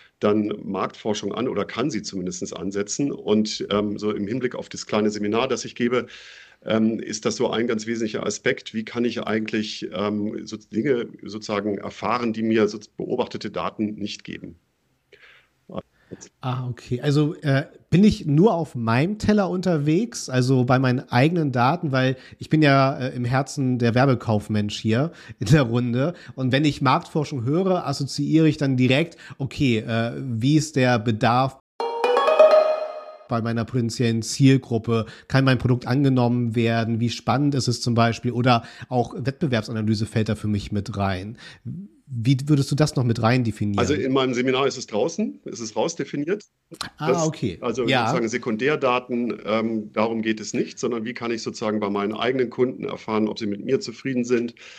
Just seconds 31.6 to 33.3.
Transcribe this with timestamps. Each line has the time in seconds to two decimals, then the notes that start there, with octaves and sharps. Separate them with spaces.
31.80 A#4
32.04 B4
32.17 C#5
32.27 D#5
32.39 D#5
32.51 F5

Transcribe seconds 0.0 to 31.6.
dann Marktforschung an oder kann sie zumindest ansetzen. Und ähm, so im Hinblick auf das kleine Seminar, das ich gebe, ähm, ist das so ein ganz wesentlicher Aspekt. Wie kann ich eigentlich ähm, so Dinge sozusagen erfahren, die mir so beobachtete Daten nicht geben? Ah, okay. Also äh, bin ich nur auf meinem Teller unterwegs, also bei meinen eigenen Daten, weil ich bin ja äh, im Herzen der Werbekaufmensch hier in der Runde. Und wenn ich Marktforschung höre, assoziiere ich dann direkt, okay, äh, wie ist der Bedarf